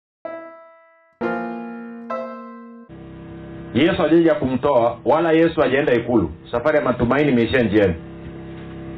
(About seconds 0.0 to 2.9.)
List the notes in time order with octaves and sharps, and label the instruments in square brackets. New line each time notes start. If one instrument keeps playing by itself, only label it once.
[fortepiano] E4
[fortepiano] E3 F3 F4 [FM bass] A#3
[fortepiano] C5 E5